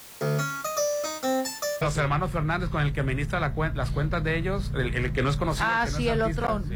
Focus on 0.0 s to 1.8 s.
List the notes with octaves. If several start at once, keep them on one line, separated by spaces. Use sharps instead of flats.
D2
C#4
D#5
D5
D#4
C4
A5
D5